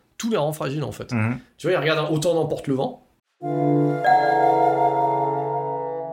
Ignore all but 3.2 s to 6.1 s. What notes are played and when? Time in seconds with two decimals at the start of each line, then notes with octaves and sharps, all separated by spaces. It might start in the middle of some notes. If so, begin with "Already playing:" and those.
3.42 D3 E3 F4 F5
4.04 C#3 A4 D5 F#5 A#5